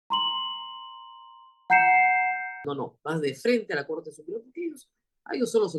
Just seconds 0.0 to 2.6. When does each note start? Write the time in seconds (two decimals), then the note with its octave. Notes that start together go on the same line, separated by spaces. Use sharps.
0.10 A#5 C6 F#7
1.70 F#5 A#5 G6 C7 C#7 E7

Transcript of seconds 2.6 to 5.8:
No, no, vas de frente a la Corte Superior, porque ellos, a ellos solo se